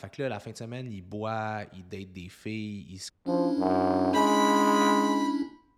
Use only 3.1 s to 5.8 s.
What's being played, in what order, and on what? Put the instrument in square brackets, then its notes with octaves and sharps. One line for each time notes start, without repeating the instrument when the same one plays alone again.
[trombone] F3 [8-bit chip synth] C#4 D4 E4
[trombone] F#2
[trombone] G#3 [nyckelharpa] B5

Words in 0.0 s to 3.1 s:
Fait que là, la fin de semaine, il boit, il date des filles, il se